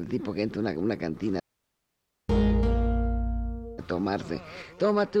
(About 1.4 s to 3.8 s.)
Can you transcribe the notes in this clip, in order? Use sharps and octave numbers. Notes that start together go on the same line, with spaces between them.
A1 F2 G#3 A#4
A#3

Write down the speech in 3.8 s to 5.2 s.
a tomarse, tómate